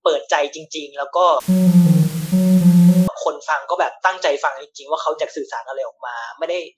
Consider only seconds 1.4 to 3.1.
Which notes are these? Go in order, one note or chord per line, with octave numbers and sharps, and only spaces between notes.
F#3
F3
D#3
F#3
F3
F#3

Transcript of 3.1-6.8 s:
คนฟังก็แบบตั้งใจฟังจริง ๆ ว่าเขาจะสื่อสารอะไรออกมา ไม่ได้